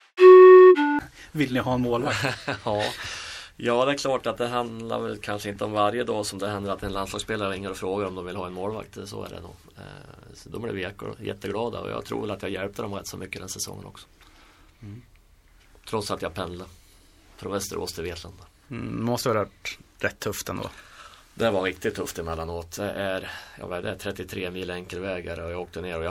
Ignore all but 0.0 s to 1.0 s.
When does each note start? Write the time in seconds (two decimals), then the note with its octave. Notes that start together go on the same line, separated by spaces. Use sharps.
0.19 F#4
0.76 D4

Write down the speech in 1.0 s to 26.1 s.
vill ni ha en målvakt? ja. ja, det är klart att det handlar väl kanske inte om varje dag som det händer att en landslagsspelare ringer och frågar om de vill ha en målvakt. Så är det nog. Eh, Så de blev jätte- jätteglada och jag tror väl att jag hjälpte dem rätt så mycket den säsongen också. Mm. Trots att jag pendlade från Västerås till Vetlanda. Mm, måste ha varit rätt tufft ändå. Det var riktigt tufft emellanåt. Det är, jag vet, det är 33 mil enkelvägar och jag åkte ner och jag